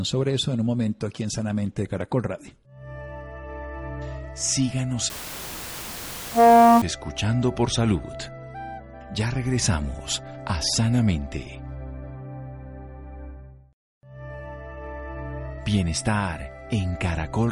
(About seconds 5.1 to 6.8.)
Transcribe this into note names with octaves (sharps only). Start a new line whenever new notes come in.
A#3